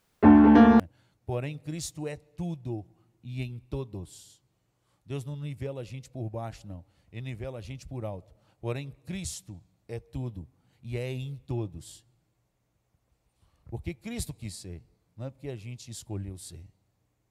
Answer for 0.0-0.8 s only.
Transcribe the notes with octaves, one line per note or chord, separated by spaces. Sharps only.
D2 D3 A3
A3
A#3